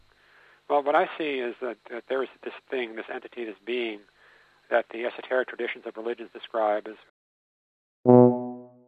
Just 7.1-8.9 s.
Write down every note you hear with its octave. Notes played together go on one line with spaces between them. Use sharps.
B2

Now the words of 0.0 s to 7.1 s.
Well, what I see is that, that there is this thing, this entity, this being, that the esoteric traditions of religions describe as